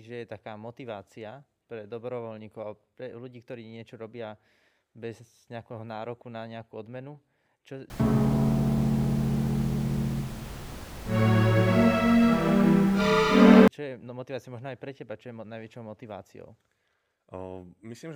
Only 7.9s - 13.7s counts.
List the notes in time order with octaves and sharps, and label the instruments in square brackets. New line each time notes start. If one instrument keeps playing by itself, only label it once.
[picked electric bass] B1 C#3 A3
[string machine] A2 F#3 C#5
A#3 E5
E3 G3
A4 D#5 B5 D6 D#6 F6
G3 A#3 B3 C#4 A4 C5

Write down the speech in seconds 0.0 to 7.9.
že je taká motivácia pre dobrovoľníkov a pre ľudí, ktorí niečo robia bez nejakého nároku na nejakú odmenu? Čo,